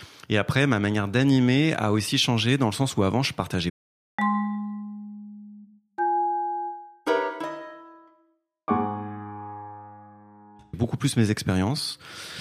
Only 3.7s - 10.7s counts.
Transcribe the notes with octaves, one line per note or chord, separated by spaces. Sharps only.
G#3 C6
F4 G#5 G6
D#4 G4 A#4 B4 C#5 E5
E4 D#5
G#2 G#4 F#5 C#6 D6